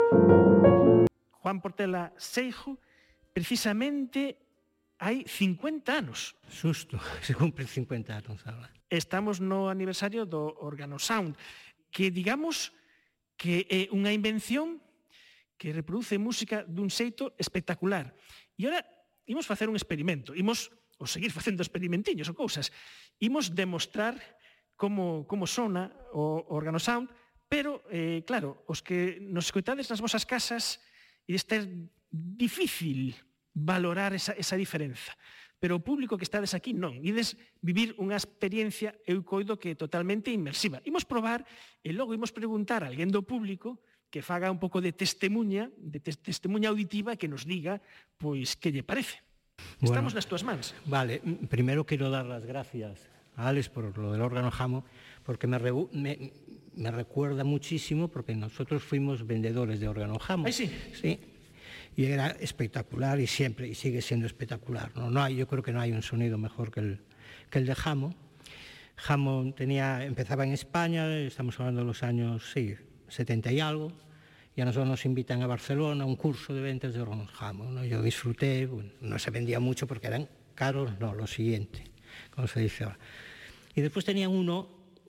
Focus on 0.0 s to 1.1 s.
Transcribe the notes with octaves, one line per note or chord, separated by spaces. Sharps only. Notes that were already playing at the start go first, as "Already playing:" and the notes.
Already playing: A#4
G2 F3 A3
A1 A#4
G2 F3 A3
A#1 C#5
A#2 F3 A3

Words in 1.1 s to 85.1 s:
Juan Portela Seijo precisamente hai 50 anos. Susto, se cumpre 50 anos ahora. Estamos no aniversario do órgano Sound, que digamos que é unha invención que reproduce música dun xeito espectacular. E ora imos facer un experimento, imos ou seguir facendo experimentiños ou cousas. Imos demostrar como, como sona o, o órgano sound, pero, eh, claro, os que nos escoitades nas vosas casas e estes difícil valorar esa, esa diferenza. Pero o público que estades aquí non. Ides vivir unha experiencia, eu coido que totalmente inmersiva. Imos probar e logo imos preguntar a alguén do público que faga un pouco de testemunha, de tes testemunha auditiva que nos diga pois que lle parece. Bueno. Estamos nas túas mans. Vale, primero quiero dar las gracias a Alex por lo del órgano Jamo, porque me, me, me recuerda muchísimo, porque nosotros fuimos vendedores de órgano Jamo. Ay, sí. Sí. Y era espectacular y siempre, y sigue siendo espectacular. No, hay, yo creo que no hay un sonido mejor que el, de Jamo. Jamo tenía, empezaba en España, estamos hablando de los años, sí, 70 y algo, y a nosotros nos invitan a Barcelona a un curso de ventas de órganos Jamo. ¿no? Yo disfruté, no se vendía mucho porque eran caros, no, lo siguiente, como se dice. Y después tenían uno,